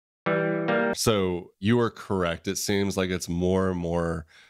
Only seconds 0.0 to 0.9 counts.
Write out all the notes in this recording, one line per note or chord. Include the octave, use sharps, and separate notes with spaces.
E3 G3
G3 A#3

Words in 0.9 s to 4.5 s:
So you are correct. It seems like it's more and more